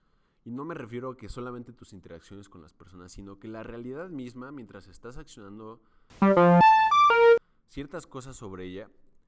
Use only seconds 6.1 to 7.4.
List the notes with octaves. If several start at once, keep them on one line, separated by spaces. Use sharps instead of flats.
G3
F3
A5
D6
A#4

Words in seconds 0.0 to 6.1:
Y no me refiero a que solamente tus interacciones con las personas, sino que la realidad misma, mientras estás accionando